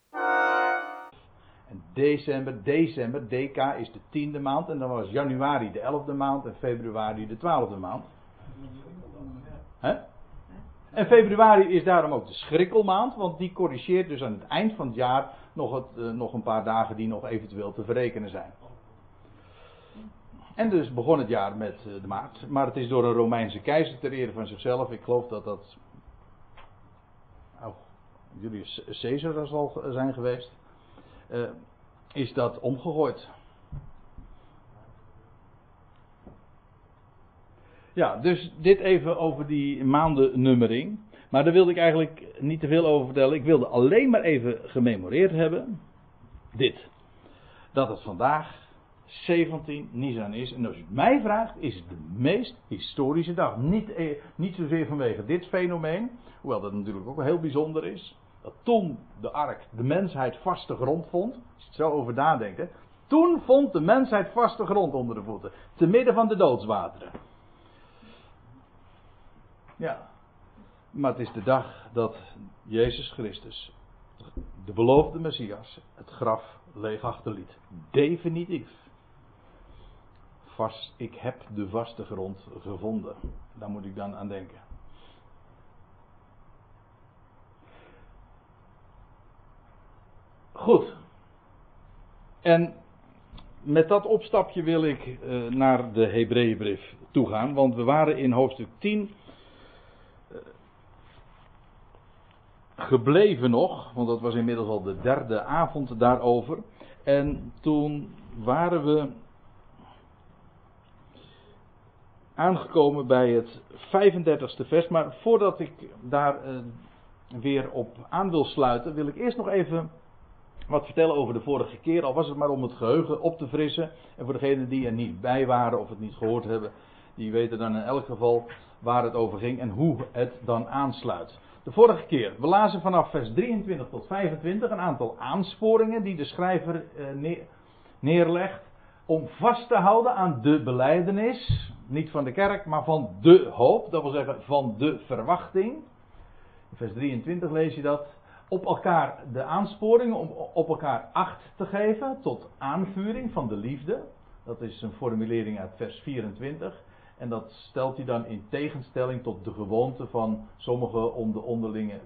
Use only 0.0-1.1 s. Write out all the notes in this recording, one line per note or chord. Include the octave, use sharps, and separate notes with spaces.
D4 D#4 F4 A#4 C5 F#5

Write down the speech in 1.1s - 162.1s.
En december, december, DK is de tiende maand. En dan was januari de elfde maand en februari de twaalfde maand. En februari is daarom ook de schrikkelmaand, want die corrigeert dus aan het eind van het jaar nog, het, uh, nog een paar dagen die nog eventueel te verrekenen zijn. En dus begon het jaar met uh, de maart, maar het is door een Romeinse keizer ter ere van zichzelf. Ik geloof dat dat. Oh, Julius Caesar zal zijn geweest. Uh, is dat omgegooid. Ja, dus dit even over die maandennummering. Maar daar wilde ik eigenlijk niet te veel over vertellen. Ik wilde alleen maar even gememoreerd hebben. Dit. Dat het vandaag 17 Nisan is. En als u het mij vraagt, is het de meest historische dag. Niet, eh, niet zozeer vanwege dit fenomeen. Hoewel dat natuurlijk ook wel heel bijzonder is. Dat toen de ark de mensheid vaste grond vond. Als je het zo over nadenkt. Toen vond de mensheid vaste grond onder de voeten. Te midden van de doodswateren. Ja. Maar het is de dag dat Jezus Christus, de beloofde Messias, het graf leeg achterliet. Definitief. Vast, ik heb de vaste grond gevonden. Daar moet ik dan aan denken. Goed. En met dat opstapje wil ik uh, naar de Hebreeënbrief toegaan, want we waren in hoofdstuk 10 gebleven nog, want dat was inmiddels al de derde avond daarover. En toen waren we aangekomen bij het 35ste vers. Maar voordat ik daar uh, weer op aan wil sluiten, wil ik eerst nog even wat vertellen over de vorige keer. Al was het maar om het geheugen op te frissen. En voor degenen die er niet bij waren of het niet gehoord hebben, die weten dan in elk geval waar het over ging en hoe het dan aansluit. De vorige keer, we lazen vanaf vers 23 tot 25 een aantal aansporingen die de schrijver eh, neerlegt om vast te houden aan de beleidenis, niet van de kerk, maar van de hoop, dat wil zeggen van de verwachting. In vers 23 lees je dat. Op elkaar de aansporingen om op elkaar acht te geven tot aanvuring van de liefde. Dat is een formulering uit vers 24. En dat stelt hij dan in tegenstelling tot de gewoonte van sommigen om de onderlinge